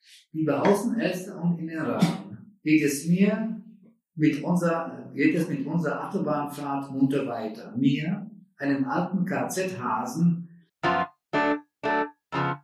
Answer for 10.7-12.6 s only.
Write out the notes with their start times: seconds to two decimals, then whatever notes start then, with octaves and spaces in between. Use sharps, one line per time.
10.83 F#2 F3 B3 F4
11.33 F#3 A3 D4
11.83 F#3 A3 D4
12.32 F2 C#3 F3 B3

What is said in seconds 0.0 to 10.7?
liebe Außenärzte und Innenrahmen, geht es mir mit unserer, geht es mit unserer Achterbahnfahrt munter weiter. Mir, einem alten KZ-Hasen